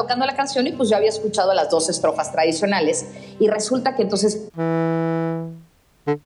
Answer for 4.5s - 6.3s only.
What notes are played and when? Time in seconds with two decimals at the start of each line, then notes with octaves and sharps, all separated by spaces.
4.56 E3
6.07 D3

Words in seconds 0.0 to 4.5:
tocando la canción y pues yo había escuchado las dos estrofas tradicionales y resulta que entonces